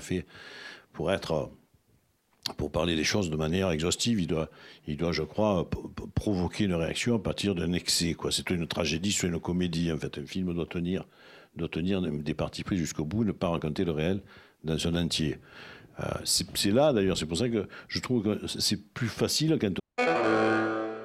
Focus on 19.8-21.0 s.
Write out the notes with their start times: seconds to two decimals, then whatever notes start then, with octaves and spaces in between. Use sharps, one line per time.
19.98 B3
20.07 E3
20.15 A#2
20.23 A2